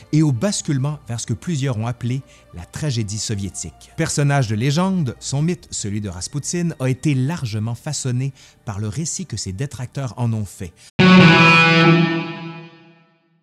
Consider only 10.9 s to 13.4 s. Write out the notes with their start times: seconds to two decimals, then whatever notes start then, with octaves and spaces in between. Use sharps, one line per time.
11.00 F#3
11.20 E3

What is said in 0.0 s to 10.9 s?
et au basculement vers ce que plusieurs ont appelé la tragédie soviétique. Personnage de légende, son mythe, celui de Raspoutine, a été largement façonné par le récit que ses détracteurs en ont fait,